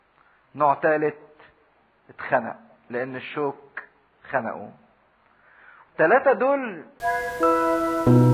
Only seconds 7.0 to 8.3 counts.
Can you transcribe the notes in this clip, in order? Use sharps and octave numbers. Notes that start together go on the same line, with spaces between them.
B4 F5 G#6
E4 B4 E5 E6
B2 D#4 F4 B4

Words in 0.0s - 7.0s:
نوع تالت اتخنق لأن الشوك خنقه. ثلاثة دول